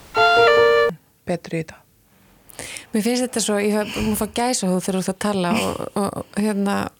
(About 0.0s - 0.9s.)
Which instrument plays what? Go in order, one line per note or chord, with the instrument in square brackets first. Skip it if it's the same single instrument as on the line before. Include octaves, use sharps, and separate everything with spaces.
[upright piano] A4 [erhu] F5
[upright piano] A#4
[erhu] D5
[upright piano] A#4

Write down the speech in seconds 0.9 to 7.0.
betur í þetta Mér finnst þetta svo, ég fá gæsa þú þegar þú ert að tala og, og hérna,